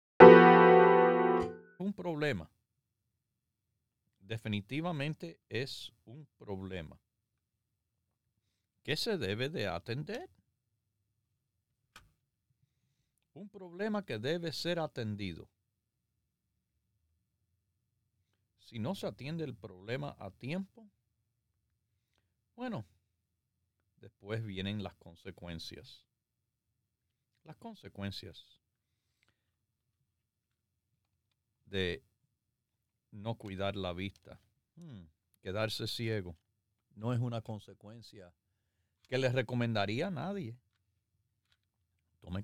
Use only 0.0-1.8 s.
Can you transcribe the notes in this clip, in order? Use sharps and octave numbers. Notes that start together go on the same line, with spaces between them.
F3 B3 F#4 G4 A4 B4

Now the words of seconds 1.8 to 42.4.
un problema. Definitivamente es un problema que se debe de atender. Un problema que debe ser atendido. Si no se atiende el problema a tiempo, bueno, después vienen las consecuencias. Las consecuencias de no cuidar la vista. Hmm, quedarse ciego no es una consecuencia que le recomendaría a nadie. Tome